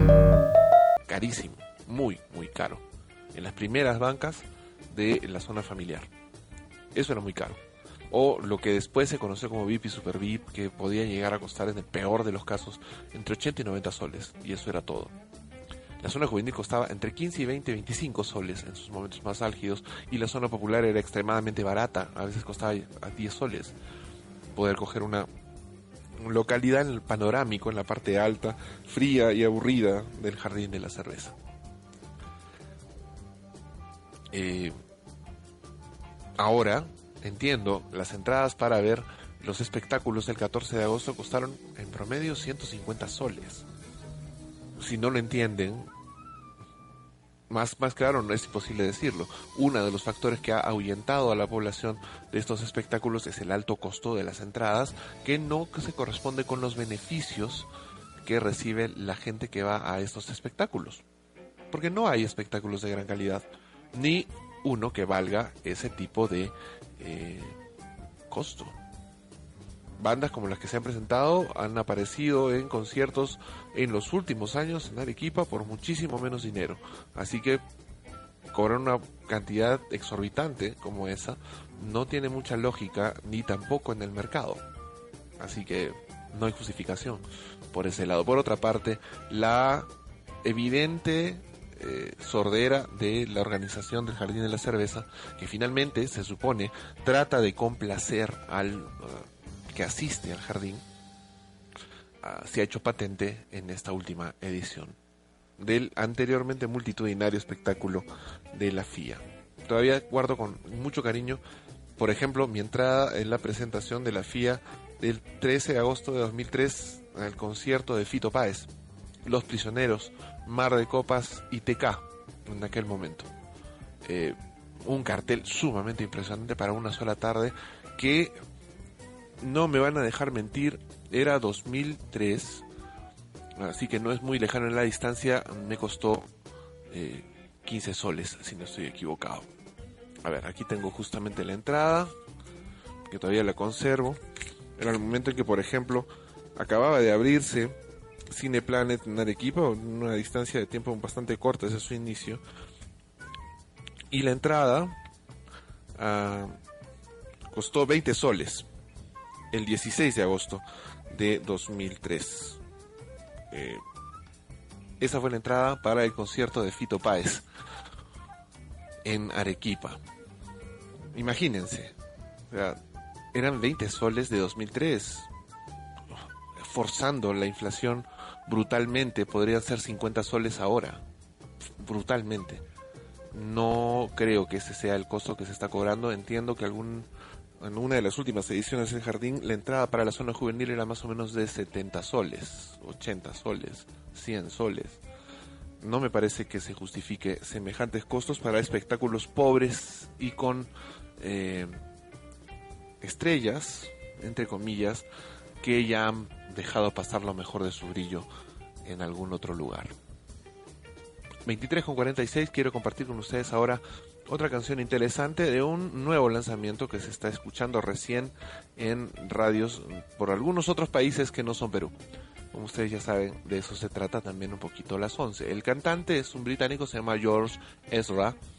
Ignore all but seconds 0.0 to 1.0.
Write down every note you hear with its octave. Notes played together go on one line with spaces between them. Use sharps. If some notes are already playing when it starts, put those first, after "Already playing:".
Already playing: G#1 F#2 D#3
D5
D#5
E5
F5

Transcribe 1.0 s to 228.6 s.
Carísimo, muy, muy caro. En las primeras bancas de la zona familiar. Eso era muy caro. O lo que después se conoció como VIP y Super VIP, que podía llegar a costar en el peor de los casos entre 80 y 90 soles. Y eso era todo. La zona juvenil costaba entre 15 y 20, 25 soles en sus momentos más álgidos y la zona popular era extremadamente barata, a veces costaba a 10 soles. Poder coger una localidad en el panorámico, en la parte alta, fría y aburrida del jardín de la cerveza. Eh, Ahora, entiendo, las entradas para ver los espectáculos del 14 de agosto costaron en promedio 150 soles. Si no lo entienden, más, más claro no es imposible decirlo. Uno de los factores que ha ahuyentado a la población de estos espectáculos es el alto costo de las entradas, que no se corresponde con los beneficios que recibe la gente que va a estos espectáculos. Porque no hay espectáculos de gran calidad, ni uno que valga ese tipo de eh, costo. Bandas como las que se han presentado han aparecido en conciertos en los últimos años en Arequipa por muchísimo menos dinero. Así que cobrar una cantidad exorbitante como esa no tiene mucha lógica ni tampoco en el mercado. Así que no hay justificación por ese lado. Por otra parte, la evidente eh, sordera de la organización del Jardín de la Cerveza, que finalmente se supone trata de complacer al uh, que asiste al jardín, uh, se ha hecho patente en esta última edición del anteriormente multitudinario espectáculo de la FIA. Todavía guardo con mucho cariño, por ejemplo, mi entrada en la presentación de la FIA del 13 de agosto de 2003 al concierto de Fito Páez los Prisioneros, Mar de Copas y TK en aquel momento. Eh, un cartel sumamente impresionante para una sola tarde que no me van a dejar mentir, era 2003, así que no es muy lejano en la distancia, me costó eh, 15 soles, si no estoy equivocado. A ver, aquí tengo justamente la entrada, que todavía la conservo. Era el momento en que, por ejemplo, acababa de abrirse Cineplanet en Arequipa, una distancia de tiempo bastante corta desde su inicio. Y la entrada ah, costó 20 soles el 16 de agosto de 2003. Eh, esa fue la entrada para el concierto de Fito Páez en Arequipa. Imagínense, eran 20 soles de 2003, forzando la inflación brutalmente, podrían ser 50 soles ahora, brutalmente. No creo que ese sea el costo que se está cobrando, entiendo que algún en una de las últimas ediciones del jardín, la entrada para la zona juvenil era más o menos de 70 soles, 80 soles, 100 soles. No me parece que se justifique semejantes costos para espectáculos pobres y con eh, estrellas, entre comillas, que ya dejado pasar lo mejor de su brillo en algún otro lugar. 23 con 46 quiero compartir con ustedes ahora otra canción interesante de un nuevo lanzamiento que se está escuchando recién en radios por algunos otros países que no son Perú. Como ustedes ya saben, de eso se trata también un poquito las 11. El cantante es un británico, se llama George Ezra.